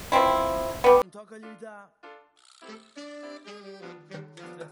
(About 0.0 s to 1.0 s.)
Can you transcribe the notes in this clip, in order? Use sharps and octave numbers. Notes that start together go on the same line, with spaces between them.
F3 C4 E4
G3 B3